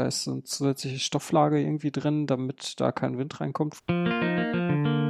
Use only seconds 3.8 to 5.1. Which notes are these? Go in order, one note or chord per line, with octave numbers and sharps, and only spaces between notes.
F3
A#3 F4
F3 D#4
A#3
F3
D3
A#3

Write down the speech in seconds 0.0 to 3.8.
Da ist so eine zusätzliche Stofflage irgendwie drin, damit da kein Wind reinkommt.